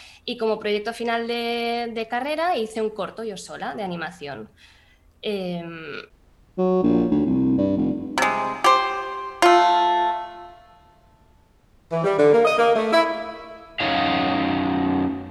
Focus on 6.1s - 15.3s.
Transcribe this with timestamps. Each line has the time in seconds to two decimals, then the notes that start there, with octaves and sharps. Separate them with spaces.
6.58 F#3
6.83 A#1
7.11 D2
7.26 C2
7.58 G2
7.77 F1
8.18 C3 G#3
8.64 G4 C5
9.42 A3 F4
11.92 E3
12.04 G3
12.18 D3
12.33 A#3
12.45 D#5
12.58 A#3
12.76 A3
12.93 E4
13.80 F#2 D#4 C#5 F5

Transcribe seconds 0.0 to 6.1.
y como proyecto final de, de carrera hice un corto yo sola de animación. Eh,